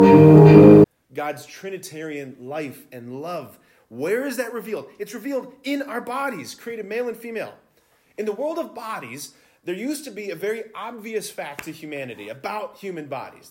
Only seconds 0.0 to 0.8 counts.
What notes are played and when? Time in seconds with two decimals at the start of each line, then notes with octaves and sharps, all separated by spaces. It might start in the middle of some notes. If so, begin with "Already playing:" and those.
Already playing: G2 A#4
0.12 D#3
0.33 D#3 G#4
0.54 G#2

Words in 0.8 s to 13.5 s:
God's Trinitarian life and love where is that revealed? It's revealed in our bodies, created male and female. In the world of bodies, there used to be a very obvious fact to humanity about human bodies.